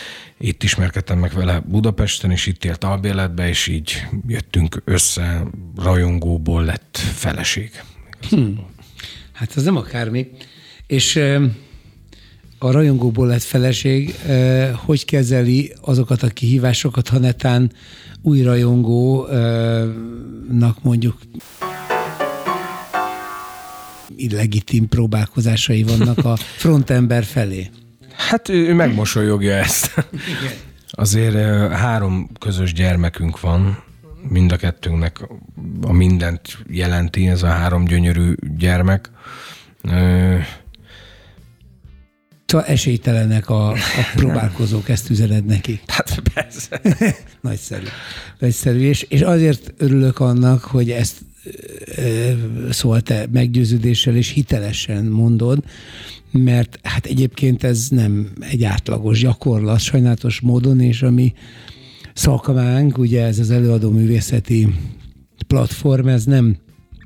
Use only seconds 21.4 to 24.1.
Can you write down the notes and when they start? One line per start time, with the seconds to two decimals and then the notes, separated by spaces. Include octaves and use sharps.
21.61 D2 F#3 C#6
21.90 A1 A#2 A3 F#4 B4 A5
22.05 D#2
22.20 D3 G#3 C#4 D5
22.46 G#1 F3 F#3 F4 C#6
22.93 G#2 F#4 C5 F5 A5